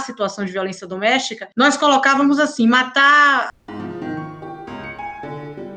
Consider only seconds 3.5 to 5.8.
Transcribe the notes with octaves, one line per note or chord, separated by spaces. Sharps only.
G#2
F3
D#3
C#6
G4
C#2
C#7
G#5
D3
G3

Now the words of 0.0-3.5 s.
situação de violência doméstica, nós colocávamos assim: matar